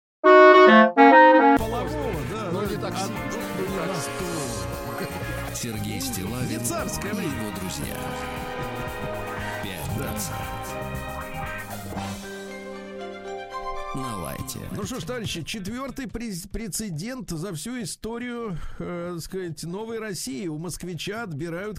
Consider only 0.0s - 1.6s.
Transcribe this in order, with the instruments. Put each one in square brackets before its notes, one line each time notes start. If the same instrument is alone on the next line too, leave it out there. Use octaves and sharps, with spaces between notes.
[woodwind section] D#4 F#4
D#4 F#4
F3 A3
A#3 C#4
C4 D#4
D#4
A#3 C#4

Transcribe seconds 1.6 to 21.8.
полового, да. Но да, не так ну, настолько. Сергей Стилавин и его друзья. Пятница. На лайте. Ну что ж, товарищи, четвертый прецедент за всю историю, э, так сказать, новой России. У москвича отбирают